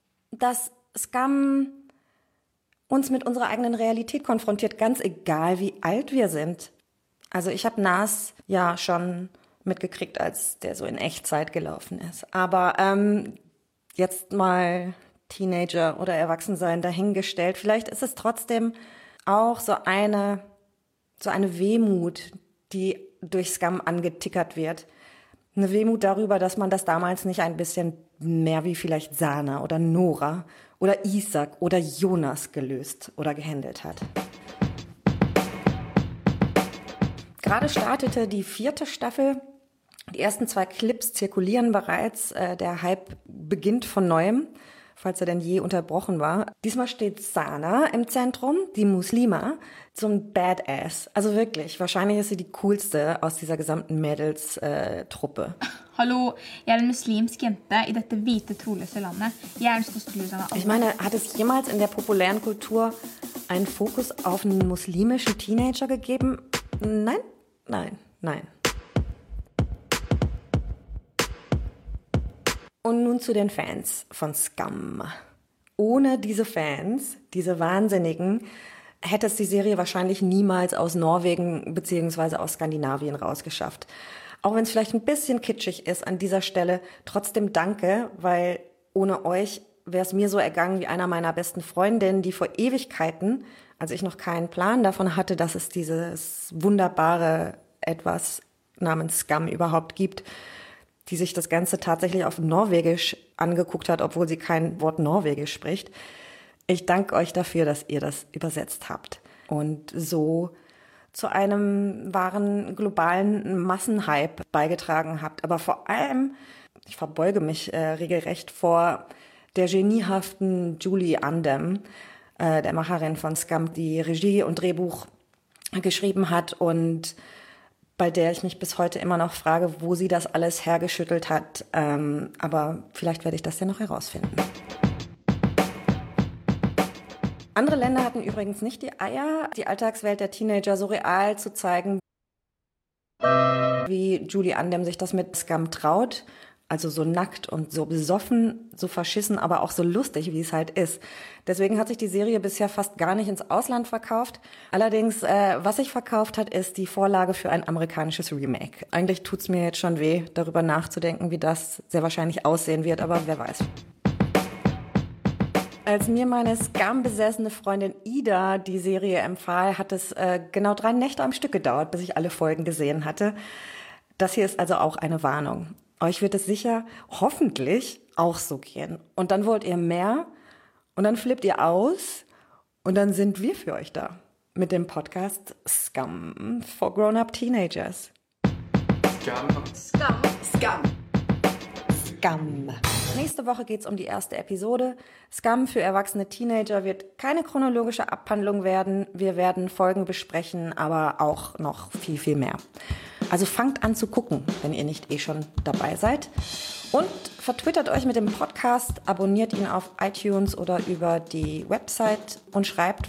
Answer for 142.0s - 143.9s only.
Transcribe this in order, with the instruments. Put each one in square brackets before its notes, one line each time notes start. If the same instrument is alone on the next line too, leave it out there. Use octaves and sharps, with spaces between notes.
[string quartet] C3 [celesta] B4 D6 G6 [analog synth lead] D#5 [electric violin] E5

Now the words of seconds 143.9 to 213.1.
wie Julie Andem sich das mit Scum traut. Also so nackt und so besoffen, so verschissen, aber auch so lustig, wie es halt ist. Deswegen hat sich die Serie bisher fast gar nicht ins Ausland verkauft. Allerdings, äh, was sich verkauft hat, ist die Vorlage für ein amerikanisches Remake. Eigentlich tut's mir jetzt schon weh, darüber nachzudenken, wie das sehr wahrscheinlich aussehen wird, aber wer weiß. Als mir meine Scam-besessene Freundin Ida die Serie empfahl, hat es äh, genau drei Nächte am Stück gedauert, bis ich alle Folgen gesehen hatte. Das hier ist also auch eine Warnung. Euch wird es sicher hoffentlich auch so gehen. Und dann wollt ihr mehr und dann flippt ihr aus und dann sind wir für euch da mit dem Podcast Scum for Grown-Up Teenagers. Scum. Scum. Scum. Scum. Nächste Woche geht's um die erste Episode. Scum für erwachsene Teenager wird keine chronologische Abhandlung werden. Wir werden Folgen besprechen, aber auch noch viel, viel mehr. Also fangt an zu gucken, wenn ihr nicht eh schon dabei seid. Und vertwittert euch mit dem Podcast, abonniert ihn auf iTunes oder über die Website und schreibt,